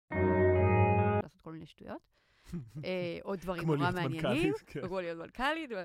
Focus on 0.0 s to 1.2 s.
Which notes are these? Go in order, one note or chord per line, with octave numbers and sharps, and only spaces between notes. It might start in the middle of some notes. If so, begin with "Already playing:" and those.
F#2 D#4
G#2 G#4
G#3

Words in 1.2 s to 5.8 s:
לעשות כל מיני שטויות. אה, או דברים נורא מעניינים. מנכ"לית, כן. כמו להיות מנכ"לית,